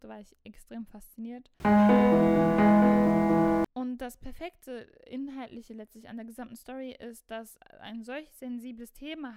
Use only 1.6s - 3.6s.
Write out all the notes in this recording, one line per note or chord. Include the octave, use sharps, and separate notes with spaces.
G#3
B3
E3
E3
G#3
B3
E3
E3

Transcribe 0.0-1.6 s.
war ich extrem fasziniert.